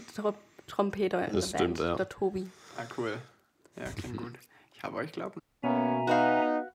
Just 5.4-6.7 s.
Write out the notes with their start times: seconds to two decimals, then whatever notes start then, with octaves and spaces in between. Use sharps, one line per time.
5.64 B2 A#3 B3 C#4 E5 G#5 A#5
6.07 B3 D#4 F#4 B4 F5